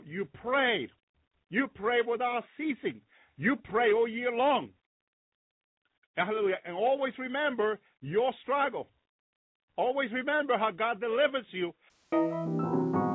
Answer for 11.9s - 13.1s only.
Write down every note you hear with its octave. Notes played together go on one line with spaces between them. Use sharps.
E3 D#5 A#5
E5 B5
A#3 D4 G4
A#1 E6
C3 F#3
G#2 B2 G3 C4 C#6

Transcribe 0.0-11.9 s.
You pray. You pray without ceasing. You pray all year long. Hallelujah. And always remember your struggle. Always remember how God delivers you.